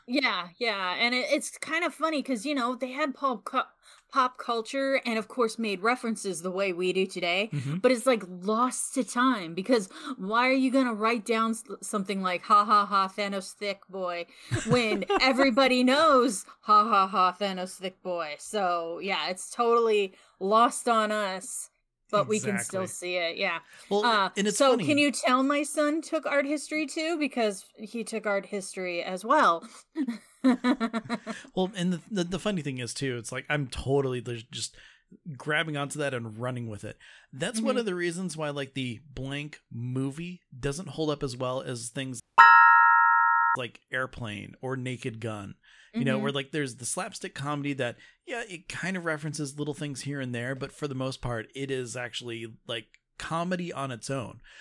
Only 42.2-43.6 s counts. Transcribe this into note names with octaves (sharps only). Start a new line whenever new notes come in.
A#5 C6 E6 F6 G#6 A#6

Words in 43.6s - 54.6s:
like Airplane or Naked Gun. You know, Mhm. where like there's the slapstick comedy that yeah, it kind of references little things here and there, but for the most part it is actually like comedy on its own.